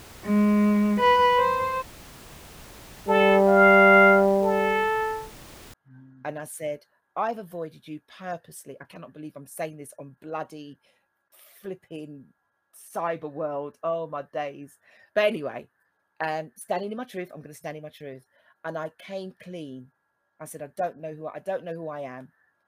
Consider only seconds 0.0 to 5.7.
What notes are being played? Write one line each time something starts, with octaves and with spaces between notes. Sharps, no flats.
G#3
B4
C5
G3 A4
F5
A4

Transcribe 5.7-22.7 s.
Mm. And I said, I've avoided you purposely. I cannot believe I'm saying this on bloody flipping cyber world. Oh my days. But anyway, um, standing in my truth, I'm going to stand in my truth. And I came clean. I said, I don't know who I, I don't know who I am.